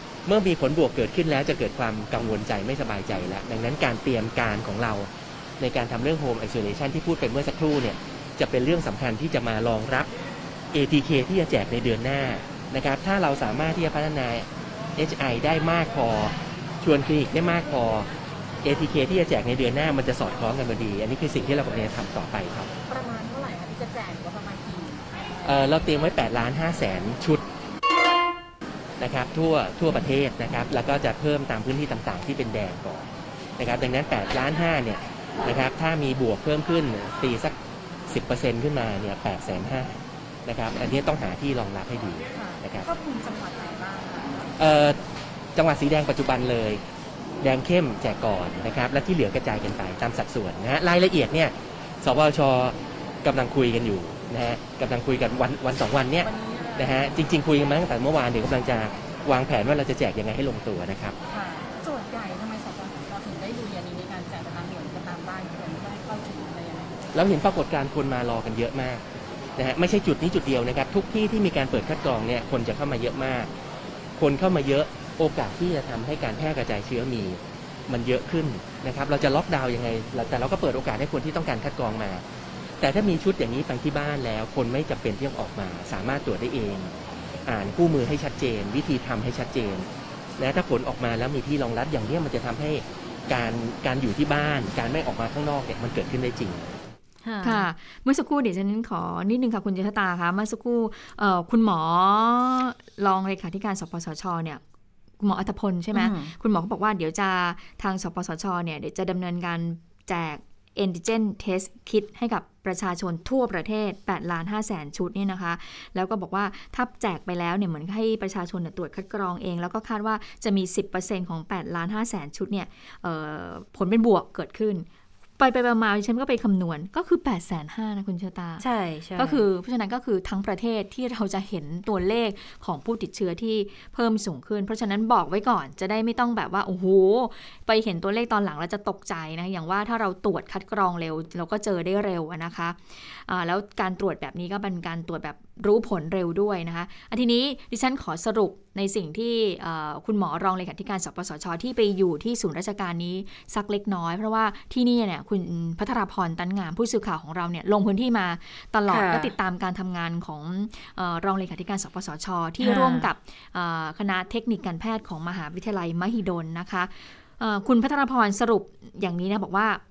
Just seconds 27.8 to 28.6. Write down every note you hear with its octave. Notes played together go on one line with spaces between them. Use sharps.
C#5
F4
F5
F4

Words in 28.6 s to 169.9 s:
นะครับทั่วทั่วประเทศนะครับ แล้วก็จะเพิ่มตามพื้นที่ต่างๆ ที่เป็นแดงก่อน นะครับ ดังนั้น8ล้าน5เนี่ย นะครับ ถ้ามีบวกเพิ่มขึ้นตีสัก 10%ขึ้นมาเนี่ย8แสน5 นะครับอันนี้ต้องหาที่รองรับให้ดีนะครับครอบคลุมจังหวัดไหนบ้างคะเอ่อจังหวัดสีแดงปัจจุบันเลยแดงเข้มแจกก่อนนะครับและที่เหลือกระจายกันไปตามสัดส่วนนะฮะรายละเอียดเนี่ยสวชกำลังคุยกันอยู่นะฮะกำลังคุยกันวันวันสองวันเนี่ยนะฮะจริง ๆ คุยกันมาตั้งแต่เมื่อวานเดี๋ยวกำลังจะวางแผนว่าเราจะแจกยังไงให้ลงตัวนะครับค่ะโจทย์ใหญ่ทำไมสปสชถึงได้ดูอย่างนี้ในการแจกตามหน่วยกันตามบ้านคนไม่ได้เข้าถึงอะไรอย่างเงี้ยเราเห็นปรากฏการณ์คนมารอกันเยอะมากนะฮะไม่ใช่จุดนี้จุดเดียวนะครับ ทุกที่ที่มีการเปิดคัดกรองเนี่ยคนจะเข้ามาเยอะมากคนเข้ามาเยอะโอกาสที่จะทำให้การแพร่กระจายเชื้อมีมันเยอะขึ้นนะครับ เราจะล็อกดาวน์ยังไงแต่เราก็เปิดโอกาสให้คนที่ต้องการคัดกรองมาแต่ถ้ามีชุดอย่างนี้ไปที่บ้านแล้ว คนไม่จำเป็นที่ต้องออกมา สามารถตรวจได้เองอ่านคู่มือให้ชัดเจน วิธีทำให้ชัดเจนนะถ้าผลออกมาแล้วมีที่รองรับอย่างนี้มันจะทำให้การการอยู่ที่บ้าน การไม่ออกมาข้างนอกเนี่ยมันเกิดขึ้นได้จริงค่ะเมื่อสักครู่เดี๋ยวฉันขอนิดนึงค่ะคุณเจษตาคะเมื่อสักครู่เอ่อคุณหมอรองเลขาธิการสปสชเนี่ยคุณหมออัธพลใช่ไหมอืมคุณหมอก็บอกว่าเดี๋ยวจะทางสปสชเนี่ยเดี๋ยวจะดำเนินการแจก antigen test kit ให้กับประชาชนทั่วประเทศ8ล้าน5แสนชุดเนี่ยนะคะ แล้วก็บอกว่าถ้าแจกไปแล้วเนี่ยเหมือนให้ประชาชนเนี่ยตรวจคัดกรองเอง แล้วก็คาดว่าจะมี 10%ของ8ล้าน5แสนชุดเนี่ย เอ่อผลเป็นบวกเกิดขึ้น ไปไปๆมาๆดิฉันก็ไปคำนวณก็คือ8ปดแสนห้านะคุณเชอตา ใช่ใช่ก็คือเพราะฉะนั้นก็คือทั้งประเทศที่เราจะเห็นตัวเลข ของผู้ติดเชื้อที่เพิ่มสูงขึ้น เพราะฉะนั้นบอกไว้ก่อนจะได้ไม่ต้องแบบว่า โอ้โหไปเห็นตัวเลขตอนหลังแล้วจะตกใจนะ อย่างว่าถ้าเราตรวจคัดกรองเร็ว เราก็เจอได้เร็วอะนะคะอ่าแล้วการตรวจแบบนี้ก็เป็นการตรวจแบบรู้ผลเร็วด้วยนะคะอันทีนี้ดิฉันขอสรุป ในสิ่งที่เอ่อคุณหมอรองเลขาธิการสปสช ที่ไปอยู่ที่ศูนย์ราชการนี้สักเล็กน้อย เพราะว่าที่นี่เนี่ยคุณพัทราพรตันงามผู้สื่อข่าวของเราเนี่ยลงพื้นที่มาตลอดค่ะก็ติดตามการทำงานของเออรองเลขาธิการสปสชที่ค่ะร่วมกับเอ่อคณะเทคนิคการแพทย์ของมหาวิทยาลัยมหิดลนะคะเอ่อคุณพัทรพรสรุปอย่างนี้นะบอกว่า